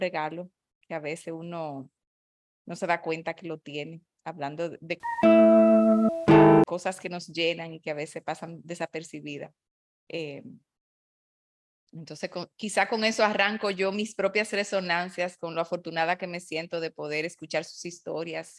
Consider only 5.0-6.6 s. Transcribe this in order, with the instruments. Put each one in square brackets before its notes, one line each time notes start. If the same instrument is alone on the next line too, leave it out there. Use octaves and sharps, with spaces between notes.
[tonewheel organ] A#5
[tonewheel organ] A3 E5 [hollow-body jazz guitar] E4
[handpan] D#3 E4 [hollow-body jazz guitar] G#3 G4 A4